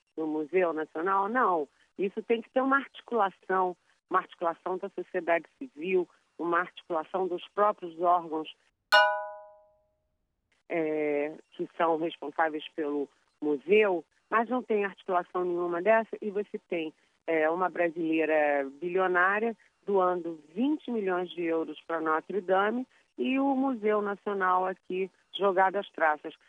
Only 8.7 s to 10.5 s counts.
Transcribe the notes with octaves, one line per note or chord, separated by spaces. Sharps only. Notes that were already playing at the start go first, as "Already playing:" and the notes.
D#5 G#5 B5 D#6 F#6